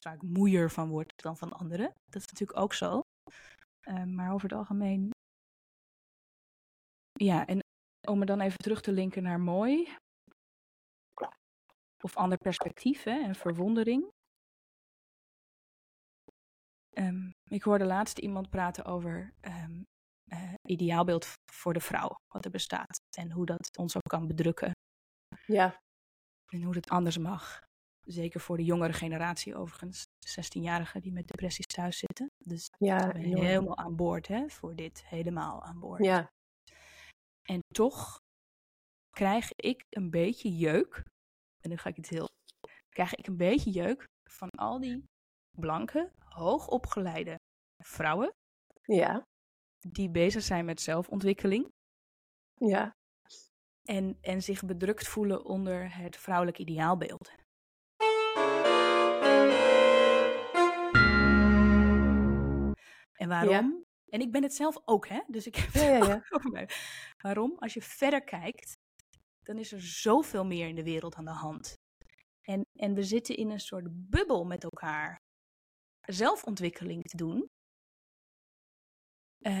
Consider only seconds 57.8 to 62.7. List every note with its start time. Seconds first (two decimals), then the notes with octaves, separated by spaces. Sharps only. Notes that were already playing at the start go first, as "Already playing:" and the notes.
58.01 A4
58.36 C#3 D4 E4
58.65 F3 A#3 F4 G#4 B4 D5
59.22 G#3 C#4
59.50 A2 A#3 D4 B4 C5
60.55 F4
60.95 C#2 A#2 G#3 F6